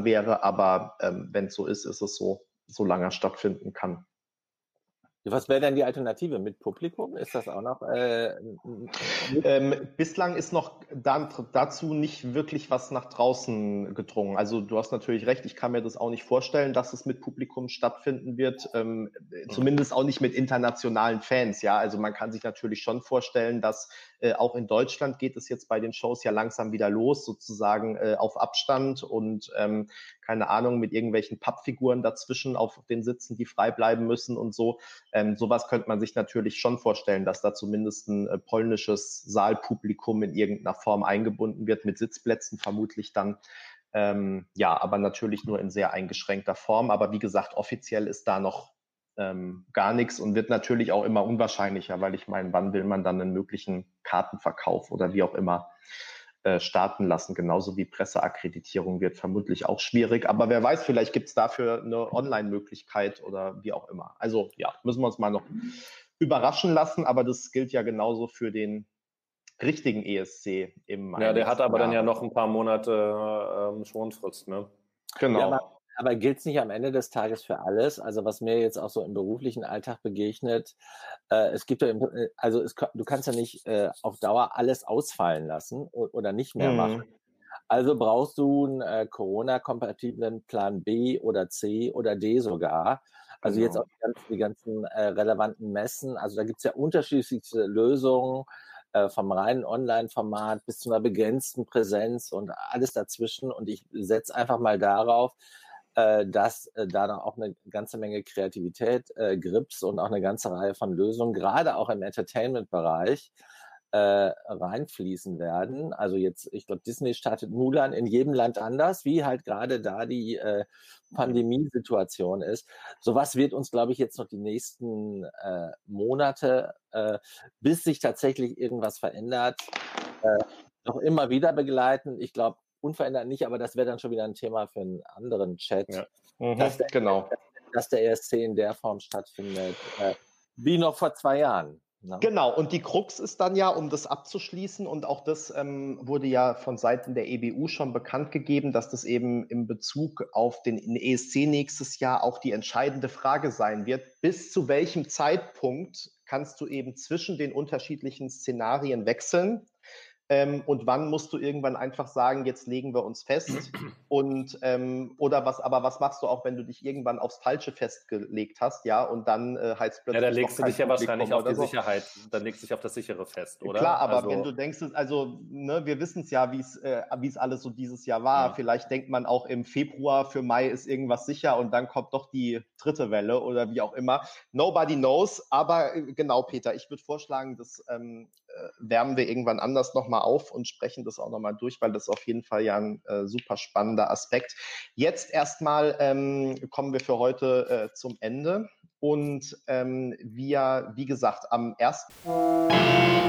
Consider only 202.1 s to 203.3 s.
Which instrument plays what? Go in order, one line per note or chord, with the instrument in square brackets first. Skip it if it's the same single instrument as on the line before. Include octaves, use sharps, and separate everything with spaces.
[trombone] E3 [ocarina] F5
[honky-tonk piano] F1 B1 E4 [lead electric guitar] F4 G#5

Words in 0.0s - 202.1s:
wäre, aber ähm, wenn es so ist, ist es so. so lange stattfinden kann. Was wäre denn die Alternative mit Publikum? Ist das auch noch? Äh, ähm, bislang ist noch da, dazu nicht wirklich was nach draußen gedrungen. Also du hast natürlich recht, ich kann mir das auch nicht vorstellen, dass es mit Publikum stattfinden wird. Ähm, zumindest auch nicht mit internationalen Fans. Ja, also man kann sich natürlich schon vorstellen, dass äh, auch in Deutschland geht es jetzt bei den Shows ja langsam wieder los, sozusagen äh, auf Abstand und ähm, keine Ahnung, mit irgendwelchen Pappfiguren dazwischen auf den Sitzen, die frei bleiben müssen und so. Ähm, sowas könnte man sich natürlich schon vorstellen, dass da zumindest ein äh, polnisches Saalpublikum in irgendeiner Form eingebunden wird, mit Sitzplätzen vermutlich dann. Ähm, ja, aber natürlich nur in sehr eingeschränkter Form. Aber wie gesagt, offiziell ist da noch ähm, gar nichts und wird natürlich auch immer unwahrscheinlicher, weil ich meine, wann will man dann einen möglichen Kartenverkauf oder wie auch immer äh, starten lassen. Genauso wie Presseakkreditierung wird vermutlich auch schwierig. Aber wer weiß, vielleicht gibt es dafür eine Online-Möglichkeit oder wie auch immer. Also ja, müssen wir uns mal noch überraschen lassen. Aber das gilt ja genauso für den richtigen ESC im Ja, der hat aber Jahr. dann ja noch ein paar Monate ähm, Schonfrist, ne? Genau. Ja, aber gilt es nicht am Ende des Tages für alles? Also was mir jetzt auch so im beruflichen Alltag begegnet, äh, es gibt ja, im, äh, also es, du kannst ja nicht äh, auf Dauer alles ausfallen lassen oder nicht mehr mhm. machen. Also brauchst du einen äh, Corona-kompatiblen Plan B oder C oder D sogar. Also genau. jetzt auch die ganzen, die ganzen äh, relevanten Messen. Also da gibt's ja unterschiedlichste Lösungen äh, vom reinen Online-Format bis zu einer begrenzten Präsenz und alles dazwischen. Und ich setze einfach mal darauf, äh, dass äh, da noch auch eine ganze Menge Kreativität, äh, Grips und auch eine ganze Reihe von Lösungen, gerade auch im Entertainment-Bereich, äh, reinfließen werden. Also jetzt, ich glaube, Disney startet Mulan in jedem Land anders, wie halt gerade da die äh, Pandemiesituation ist. Sowas wird uns, glaube ich, jetzt noch die nächsten äh, Monate, äh, bis sich tatsächlich irgendwas verändert, äh, noch immer wieder begleiten. Ich glaube, unverändert nicht, aber das wäre dann schon wieder ein Thema für einen anderen Chat. Ja. Mhm, dass der, genau. Dass der ESC in der Form stattfindet, äh, wie noch vor zwei Jahren. Ne? Genau, und die Krux ist dann ja, um das abzuschließen, und auch das ähm, wurde ja von Seiten der EBU schon bekannt gegeben, dass das eben im Bezug auf den ESC nächstes Jahr auch die entscheidende Frage sein wird. Bis zu welchem Zeitpunkt kannst du eben zwischen den unterschiedlichen Szenarien wechseln? Ähm, und wann musst du irgendwann einfach sagen, jetzt legen wir uns fest? Und ähm, oder was, aber was machst du auch, wenn du dich irgendwann aufs Falsche festgelegt hast, ja, und dann äh, heißt plötzlich. Ja, dann legst du dich ja wahrscheinlich auf die so. Sicherheit, dann legst du dich auf das sichere fest, oder? Klar, aber also, wenn du denkst, also, ne, wir wissen es ja, wie es, äh, wie es alles so dieses Jahr war. Ja. Vielleicht denkt man auch im Februar für Mai ist irgendwas sicher und dann kommt doch die dritte Welle oder wie auch immer. Nobody knows, aber äh, genau, Peter, ich würde vorschlagen, das ähm, äh, wärmen wir irgendwann anders nochmal auf und sprechen das auch nochmal durch, weil das auf jeden Fall ja ein äh, super spannender Aspekt. Jetzt erstmal ähm, kommen wir für heute äh, zum Ende. Und ähm, wir, wie gesagt, am 1.